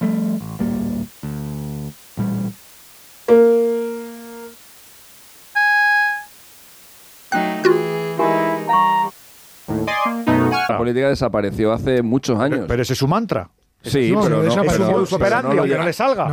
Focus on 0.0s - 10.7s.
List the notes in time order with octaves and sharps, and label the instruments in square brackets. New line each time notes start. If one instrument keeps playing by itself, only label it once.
[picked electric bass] F3 G3 A3
A1
D1 A#1 G3 A#3
D2
A1 A#2 G3
[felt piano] A#3
[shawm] G#5
[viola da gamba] F#3 A3 D#4 [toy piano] G5 [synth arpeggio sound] F#6
[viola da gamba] E3 G#4 [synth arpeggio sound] F4 F#4 F#6
[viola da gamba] E3 G#3 D#4 [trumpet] E4 [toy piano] G4 A#4 G#5
[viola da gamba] G3 [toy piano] F5 C#6 [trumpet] A#5
[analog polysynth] D#2 A2
D5 D#5 G#5 C6 D6
A#3
F#2 B2 A3 B3 D#4
F#5 G#5 C#6 F6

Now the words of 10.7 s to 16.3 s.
Esa política desapareció hace muchos años. Pero ese es su mantra. Sí, No, pero pero no, pero es no- pero lo aunque no lleva- le salga.